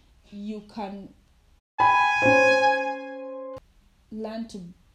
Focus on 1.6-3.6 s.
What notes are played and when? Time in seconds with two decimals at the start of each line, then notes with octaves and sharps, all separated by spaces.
1.80 G5 G#5 B5
2.22 C#4 C5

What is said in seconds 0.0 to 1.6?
you can